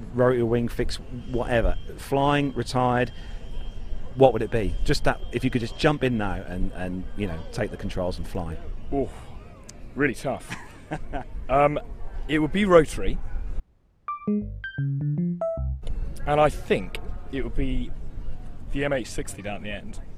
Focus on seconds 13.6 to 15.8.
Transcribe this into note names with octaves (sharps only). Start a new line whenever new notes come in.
D6
G#3
G1
G6
C#3
D3
F3
E5
C2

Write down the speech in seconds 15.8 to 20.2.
and I think it would be the MH60 down the end.